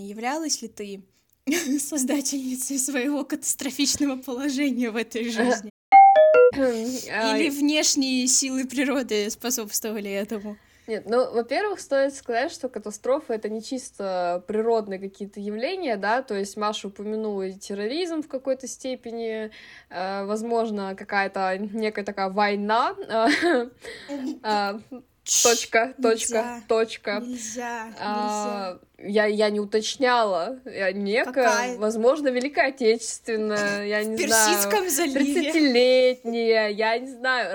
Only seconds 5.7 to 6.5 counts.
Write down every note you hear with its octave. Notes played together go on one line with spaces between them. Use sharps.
G5
D#5
B4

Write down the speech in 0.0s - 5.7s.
Являлась ли ты создательницей своего катастрофичного положения в этой жизни?